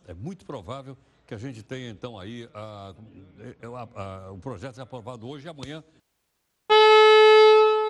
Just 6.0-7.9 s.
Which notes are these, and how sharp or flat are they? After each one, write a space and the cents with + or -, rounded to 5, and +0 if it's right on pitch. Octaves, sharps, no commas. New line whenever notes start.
A4 -30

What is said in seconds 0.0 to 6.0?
É muito provável que a gente tenha então aí a, a, a, o projeto é aprovado hoje e amanhã